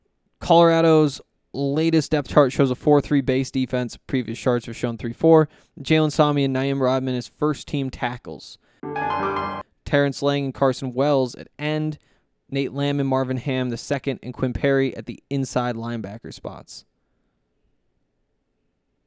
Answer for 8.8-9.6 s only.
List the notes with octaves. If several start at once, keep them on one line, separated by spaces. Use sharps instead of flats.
D3
G#5
D4
C6
G3 D6
C6